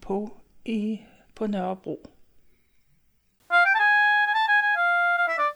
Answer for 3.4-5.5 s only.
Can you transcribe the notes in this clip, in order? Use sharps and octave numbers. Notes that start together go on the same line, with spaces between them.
F5
G5
A5
G#5
G#5
A5
G#5
G#5
F5
F5
E5
D5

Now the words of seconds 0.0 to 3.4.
på i, på Nørrebro.